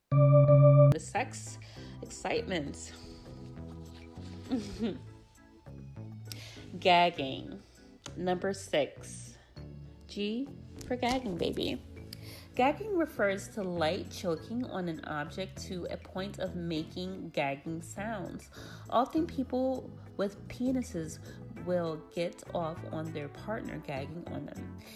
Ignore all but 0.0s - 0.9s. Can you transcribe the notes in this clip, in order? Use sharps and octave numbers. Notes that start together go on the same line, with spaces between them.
C#3 D5
C#3 D5